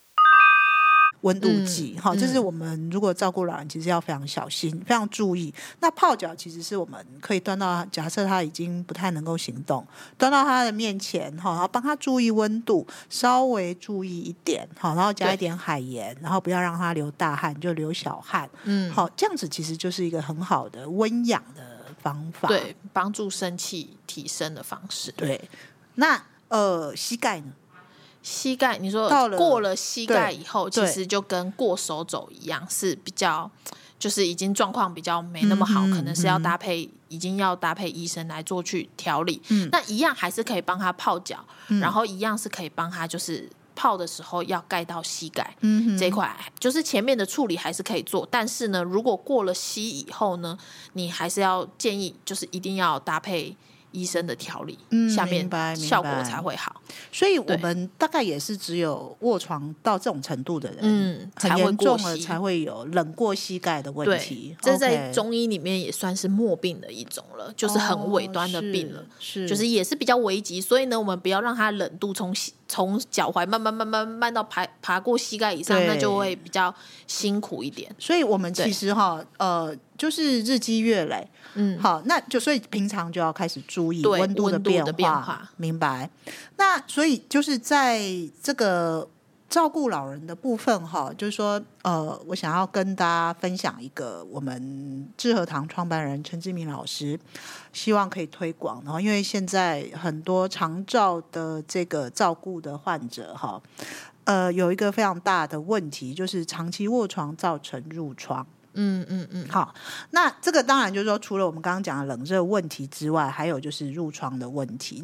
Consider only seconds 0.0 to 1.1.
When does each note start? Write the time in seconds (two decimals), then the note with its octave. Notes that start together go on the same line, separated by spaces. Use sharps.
0.18 D#6
0.25 G6
0.33 D6
0.40 D#7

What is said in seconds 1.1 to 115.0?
温度计，哈、嗯，这是我们如果照顾老人，其实要非常小心、非常注意。那泡脚其实是我们可以端到，假设他已经不太能够行动，端到他的面前，哈，然后帮他注意温度，稍微注意一点，好，然后加一点海盐，然后不要让他流大汗，就流小汗，嗯，好，这样子其实就是一个很好的温养的方法，对，帮助生气提升的方式。对，那呃，膝盖呢？膝盖，你说过了膝盖以后，其实就跟过手肘一样，是比较，就是已经状况比较没那么好，嗯、可能是要搭配，嗯、已经要搭配医生来做去调理。嗯、那一样还是可以帮他泡脚，嗯、然后一样是可以帮他，就是泡的时候要盖到膝盖、嗯、这一块，就是前面的处理还是可以做，但是呢，如果过了膝以后呢，你还是要建议，就是一定要搭配。医生的调理，嗯，下面效果才会好。所以我们大概也是只有卧床到这种程度的人，嗯，很严重了才会有冷过膝盖的问题。这在中医里面也算是末病的一种了，就是很尾端的病了，是，就是也是比较危急。所以呢，我们不要让它冷度从从脚踝慢慢慢慢慢到爬爬过膝盖以上，那就会比较辛苦一点。所以我们其实哈，呃。就是日积月累，嗯，好，那就所以平常就要开始注意温度的变化，变化明白？那所以就是在这个照顾老人的部分，哈，就是说，呃，我想要跟大家分享一个我们智和堂创办人陈志明老师希望可以推广，然后因为现在很多长照的这个照顾的患者，哈，呃，有一个非常大的问题，就是长期卧床造成褥疮。嗯嗯嗯，好，那这个当然就是说，除了我们刚刚讲的冷热问题之外，还有就是褥疮的问题。